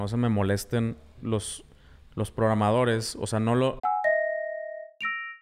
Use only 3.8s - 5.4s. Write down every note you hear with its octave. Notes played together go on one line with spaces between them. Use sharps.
F#5 G#5 E6
D#5 E5 A#6
E6 A#6 D7 F7